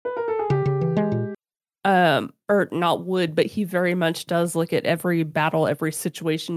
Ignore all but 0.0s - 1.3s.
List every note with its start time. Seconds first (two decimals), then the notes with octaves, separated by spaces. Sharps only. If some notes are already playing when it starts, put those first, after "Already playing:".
0.05 B4
0.17 A#4
0.28 A4
0.39 G#4
0.50 C#3 G4
0.66 C#3
0.81 E3
0.97 G#3
1.12 A#2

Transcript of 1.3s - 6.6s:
um or not would, but he very much does look at every battle, every situation